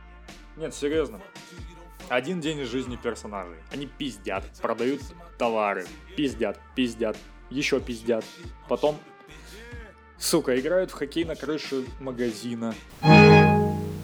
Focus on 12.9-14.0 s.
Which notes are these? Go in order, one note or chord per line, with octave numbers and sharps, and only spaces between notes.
F#2 D#3 G#3 G#5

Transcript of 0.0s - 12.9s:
Нет, серьезно. Один день из жизни персонажей. Они пиздят, продают товары, пиздят, пиздят, еще пиздят. Потом Сука, играют в хоккей на крыше магазина,